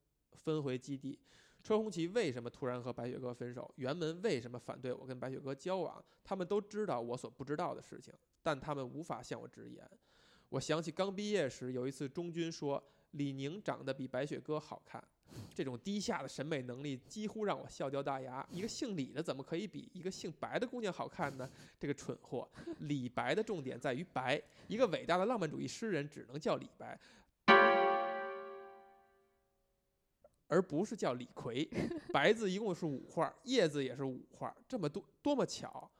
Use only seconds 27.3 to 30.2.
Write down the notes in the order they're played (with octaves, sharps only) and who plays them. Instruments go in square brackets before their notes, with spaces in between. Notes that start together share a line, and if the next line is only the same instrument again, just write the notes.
[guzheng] F4 G4 C#5 G5 B5